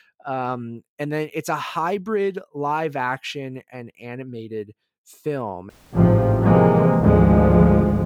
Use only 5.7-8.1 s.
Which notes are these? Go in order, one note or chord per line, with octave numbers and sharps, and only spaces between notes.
A1 G#2 C3 F3
C3 E3 F3 G#3 A#3
G#1 D2 F3 G#3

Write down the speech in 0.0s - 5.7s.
Um, and then it's a hybrid live action and animated film.